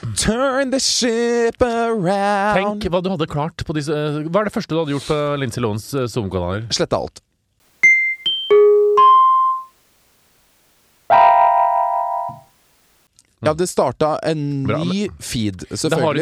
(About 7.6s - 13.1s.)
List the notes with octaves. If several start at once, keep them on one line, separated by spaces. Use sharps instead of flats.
C7
G7
G#4
C6
E5 F5 G5 A#5 B5